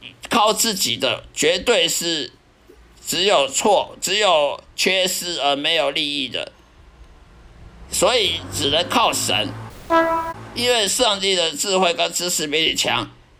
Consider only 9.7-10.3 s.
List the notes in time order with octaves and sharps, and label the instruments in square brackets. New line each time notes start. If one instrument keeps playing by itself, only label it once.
[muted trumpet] E4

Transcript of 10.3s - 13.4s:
因为上帝的智慧跟知识比你强，